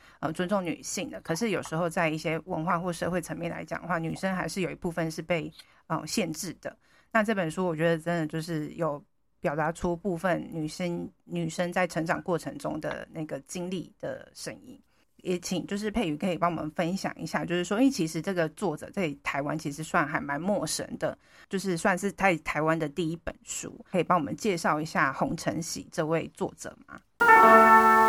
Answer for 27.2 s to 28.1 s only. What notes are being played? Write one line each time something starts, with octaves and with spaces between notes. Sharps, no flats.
A#4
A4
F#4
A3
A4